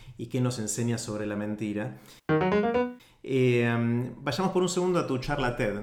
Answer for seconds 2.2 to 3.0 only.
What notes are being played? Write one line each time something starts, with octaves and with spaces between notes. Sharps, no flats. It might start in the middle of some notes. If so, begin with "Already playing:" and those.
D#3
F#3
G#3
A#3
B3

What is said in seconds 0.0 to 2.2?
y qué nos enseña sobre la mentira.